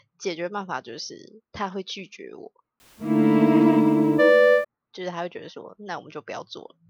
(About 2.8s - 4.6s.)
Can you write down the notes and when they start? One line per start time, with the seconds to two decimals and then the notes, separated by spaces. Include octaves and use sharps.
3.02 D3 A3 A#3 D#4 E4
4.19 B4 D5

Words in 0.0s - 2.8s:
解决办法就是他会拒绝我。